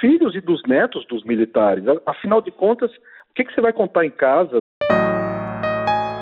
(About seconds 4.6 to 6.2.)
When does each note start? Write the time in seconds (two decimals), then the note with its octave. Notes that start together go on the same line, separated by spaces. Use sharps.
4.81 D5
4.89 A1 A2 F#3 A3 D#5
5.63 D#5
5.87 G#5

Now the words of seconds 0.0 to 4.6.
filhos e dos netos dos militares. Afinal de contas, que, que você vai contar em casa,